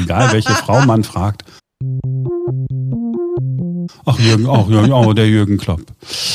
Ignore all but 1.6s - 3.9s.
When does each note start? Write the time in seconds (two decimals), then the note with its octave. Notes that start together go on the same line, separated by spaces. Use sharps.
1.81 C3
2.04 C3
2.25 F4
2.47 C3
2.70 C3
2.92 A#3
3.14 F4
3.37 C3
3.59 F3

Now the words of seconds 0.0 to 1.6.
Egal welche Frau man fragt.